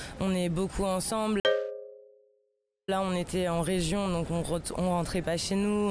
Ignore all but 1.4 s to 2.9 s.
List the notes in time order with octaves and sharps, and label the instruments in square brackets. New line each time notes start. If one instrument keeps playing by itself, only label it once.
[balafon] G#4 C5 C#5 D#5